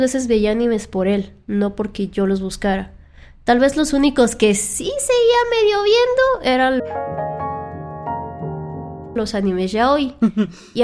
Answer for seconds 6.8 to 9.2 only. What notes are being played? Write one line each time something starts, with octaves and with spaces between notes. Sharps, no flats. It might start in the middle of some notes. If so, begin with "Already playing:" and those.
Already playing: F1 A#4 D#5
G#5
C#5 F5
D#2 D#3
D#5 G#5
F1 G#5 C#6
D#2 D#3
F1 F5 A#5
D#2 D#3
F1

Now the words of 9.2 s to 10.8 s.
los animes ya hoy. y